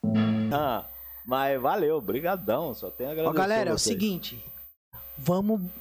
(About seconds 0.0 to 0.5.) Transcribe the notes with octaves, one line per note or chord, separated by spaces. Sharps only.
A2